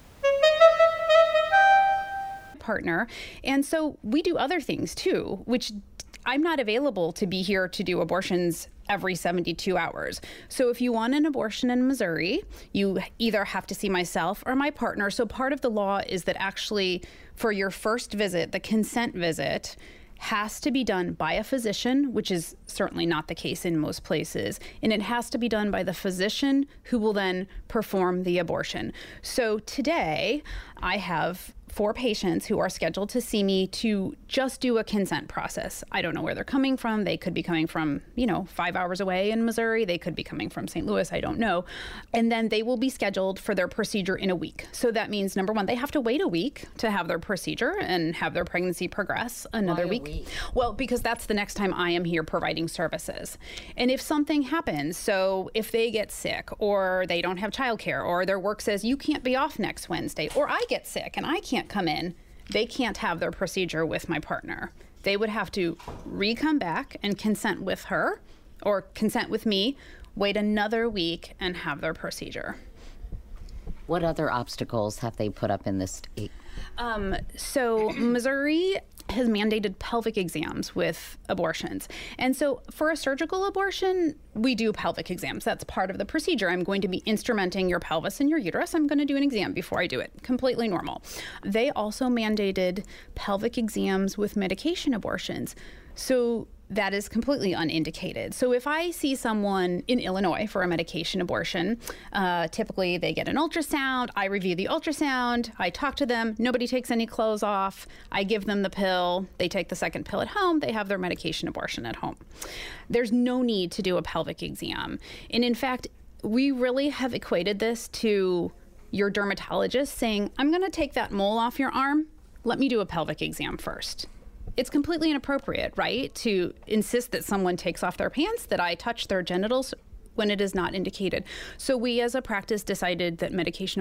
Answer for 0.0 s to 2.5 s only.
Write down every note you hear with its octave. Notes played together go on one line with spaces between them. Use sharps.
C#5
D#5
E5
E5
D#5
E5
D#5
G5